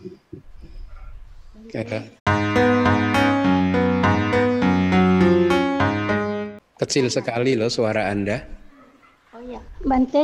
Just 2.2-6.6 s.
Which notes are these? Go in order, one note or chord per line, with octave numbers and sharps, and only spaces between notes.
G#2
B3
G#2
C#4
F#2
B3
G#2
B3
F#2
F#3
F3
C#4
G#2
G#3